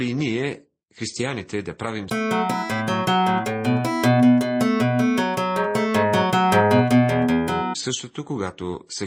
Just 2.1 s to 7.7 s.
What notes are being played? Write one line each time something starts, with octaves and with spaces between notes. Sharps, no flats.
A3
F#3
E4
A2
F#3
F#3
A2
A2
B2
E4
B2
B2
B2
A3
B2
A3
F#3
F#3
G#2
A3
G#2
F#3
F#3
G#2
B2
B2
E2
E2
F#3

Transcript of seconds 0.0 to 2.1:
ли и ние, християните, да правим